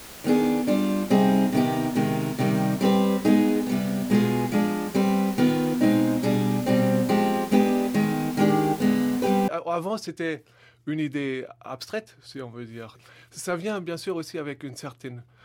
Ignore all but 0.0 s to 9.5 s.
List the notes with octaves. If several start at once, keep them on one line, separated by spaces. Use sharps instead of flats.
D#3 B3 D4 G#4
G3 D4 F4
C3 G3 C4 D#4 G#4
C3 D#3 B3 D#4 G4
C3 D#3 G#3
C3 D#3 G3
G3 C4 G4 B4
G#3 B3 D#4 G#4
C3 G3 B3
B2 G#3 B3 F4 G#4
F3 G#3 D4
G3 C4 G4 B4
D#3 B3 F4 B4
B2 G#3 C4 D#4
B2 G3 D4 G#4
B2 G3 C4
F3 G#3 C4 G4
G#3 B3 D4 G4 B4
D#3 G#3 B3
D#3 G#3 D4 G4
D3 G#3 B3
G3 C4 G4 B4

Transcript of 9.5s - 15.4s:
Avant, c'était une idée abstraite, si on veut dire. Ça vient bien sûr aussi avec une certaine